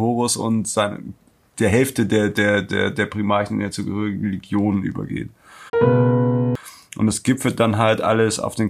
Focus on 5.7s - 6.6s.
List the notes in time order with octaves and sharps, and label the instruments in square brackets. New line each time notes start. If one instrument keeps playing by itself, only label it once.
[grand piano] A#4
C#2 B2 B4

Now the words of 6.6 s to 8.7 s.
Und es gipfelt dann halt alles auf den